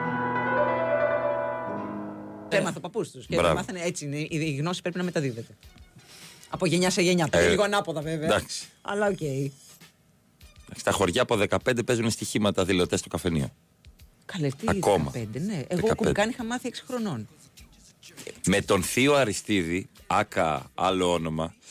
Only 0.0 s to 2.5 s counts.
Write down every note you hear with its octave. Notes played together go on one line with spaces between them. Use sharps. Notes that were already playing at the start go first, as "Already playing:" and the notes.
Already playing: E1 E2 B2 B3 B4
B4
C5
D5
E5
E5
D5
D5
D5
E5
G#1 G#2 G#3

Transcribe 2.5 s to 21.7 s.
Του έμαθα παππούς τους. Και με Μπράβο. μάθανε έτσι είναι. Η η γνώση πρέπει να μεταδίδεται. Από γενιά σε γενιά. Ε, λίγο ανάποδα βέβαια. εντάξει. Αλλά οκ. Στα χωριά από 15 παίζουν στοιχήματα δηλωτές στο καφενείο. Καλέ, τι Ακόμα. 15, ναι. Εγώ 15. κουμκάν είχα μάθει 6 χρονών. Με τον Θείο Αριστίδη, aka άλλο όνομα,